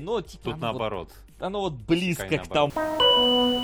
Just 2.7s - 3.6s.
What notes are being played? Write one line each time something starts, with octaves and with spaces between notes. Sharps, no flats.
D#4 E5
B4 C#5 F#7
B3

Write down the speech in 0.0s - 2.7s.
но типа... Тут наоборот. Вот, оно вот близко Исекай, к наоборот.